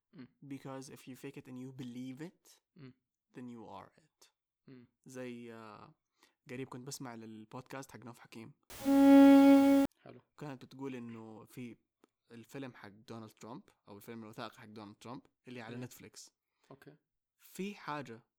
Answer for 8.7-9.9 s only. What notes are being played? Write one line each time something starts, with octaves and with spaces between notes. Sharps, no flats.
C#4